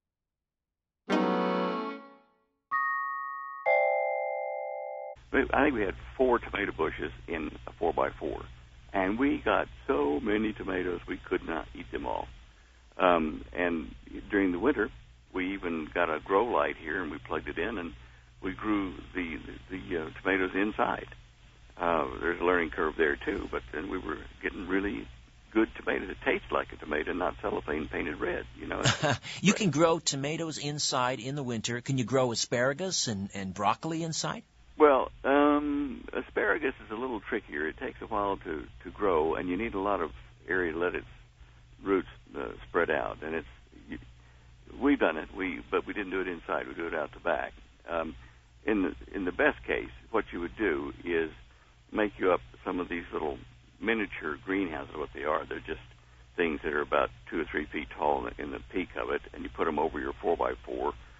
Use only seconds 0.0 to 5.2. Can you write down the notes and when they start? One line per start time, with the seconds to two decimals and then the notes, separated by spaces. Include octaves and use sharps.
1.10 F#3 G3 A3 B3 C#4 D#4 E4
2.71 C#6 D#6 A#6
3.66 C5 D5 E5 G5 G#5 C7